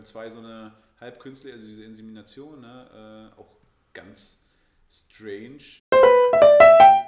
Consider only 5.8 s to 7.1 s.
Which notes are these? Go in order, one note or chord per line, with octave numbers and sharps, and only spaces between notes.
C5
B4
E5
D5
E5
G5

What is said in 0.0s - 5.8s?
haben zwei so eine halbkünstliche, also diese Insemination, ne, äh, auch ganz strange,